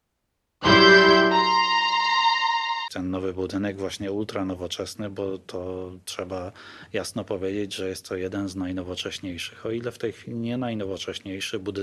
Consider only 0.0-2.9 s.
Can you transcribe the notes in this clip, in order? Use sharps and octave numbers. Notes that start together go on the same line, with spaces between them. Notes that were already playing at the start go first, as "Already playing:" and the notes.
F#2 G3 E4 C6 G6
A#5 C6